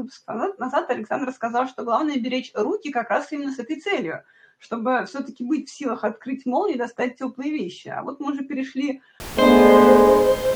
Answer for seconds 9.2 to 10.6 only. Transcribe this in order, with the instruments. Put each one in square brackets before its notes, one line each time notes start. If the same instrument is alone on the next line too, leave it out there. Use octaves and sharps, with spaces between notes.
[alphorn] G#3 [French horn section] A3 B3 D4 [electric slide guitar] C5